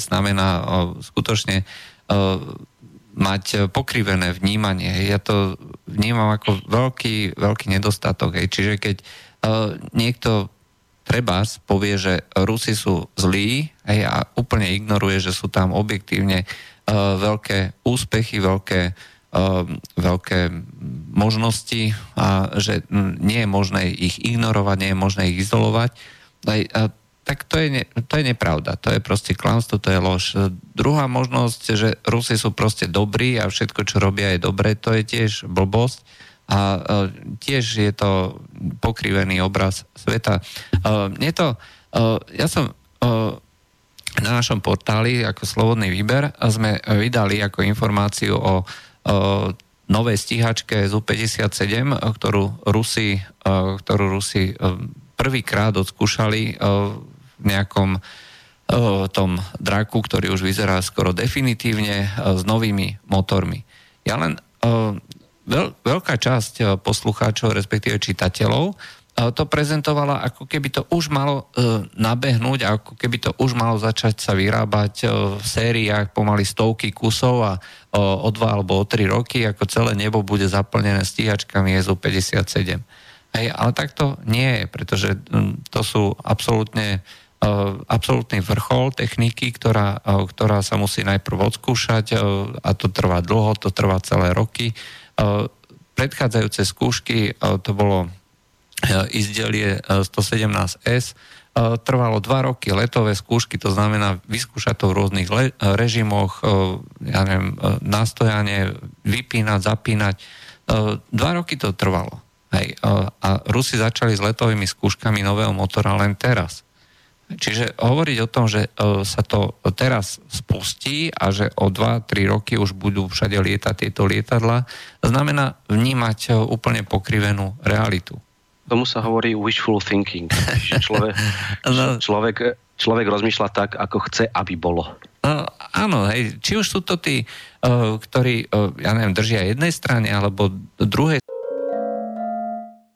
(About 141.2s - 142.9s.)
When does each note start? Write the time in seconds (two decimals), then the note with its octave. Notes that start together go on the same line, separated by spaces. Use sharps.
141.29 A4 A#4 C5
141.43 B4 C#5
141.50 C#4
141.58 B4 C#5
141.69 F5
141.72 A3 D5 E5
141.95 A3
142.16 A3 D#5 F5